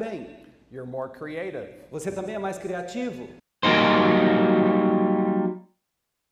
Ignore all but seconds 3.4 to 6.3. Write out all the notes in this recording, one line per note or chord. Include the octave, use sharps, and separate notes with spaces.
F#3 G3 A#3 D#4 C5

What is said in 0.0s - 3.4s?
bem. You're more creative. Você também é mais criativo,